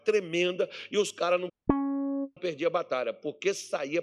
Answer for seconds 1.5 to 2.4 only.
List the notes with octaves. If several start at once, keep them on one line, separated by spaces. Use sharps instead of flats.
C#4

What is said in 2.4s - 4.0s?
perdiam a batalha, porque saía